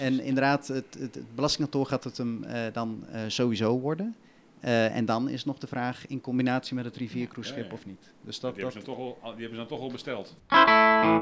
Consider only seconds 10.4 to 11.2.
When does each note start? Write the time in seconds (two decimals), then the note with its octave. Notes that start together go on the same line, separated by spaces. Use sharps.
10.52 C#4 E4 C5
10.67 A3 E4
11.03 A2 E3